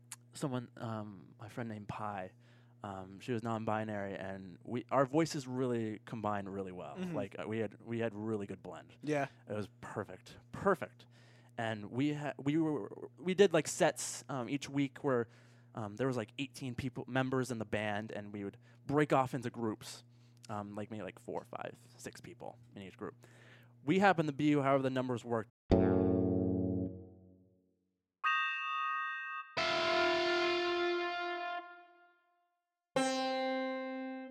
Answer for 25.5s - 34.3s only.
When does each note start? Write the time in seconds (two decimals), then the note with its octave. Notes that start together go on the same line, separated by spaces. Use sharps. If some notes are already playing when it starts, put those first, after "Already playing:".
25.71 F#2 A2
28.24 C#6 D#6 G6 A#6 E7 F7
29.58 F4 E5
32.96 C4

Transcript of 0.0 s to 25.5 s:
someone, um, my friend named Pi. Um, she was non-binary, and we our voices really combined really well. Mhm. Like uh, we had we had really good blend. Yeah. It was perfect, perfect. And we had we were we did like sets um, each week where um, there was like 18 people members in the band, and we would break off into groups, um, like maybe like four, five, six people in each group. We happened to be however the numbers worked.